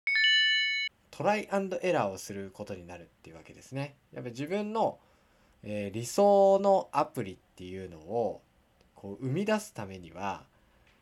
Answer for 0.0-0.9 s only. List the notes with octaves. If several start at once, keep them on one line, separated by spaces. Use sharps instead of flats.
C#7
A6
F#7